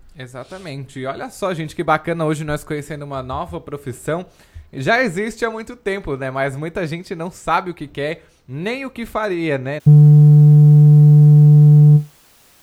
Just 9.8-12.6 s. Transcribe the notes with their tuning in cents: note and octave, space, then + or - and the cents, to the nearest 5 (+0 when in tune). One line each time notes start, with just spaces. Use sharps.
D3 +20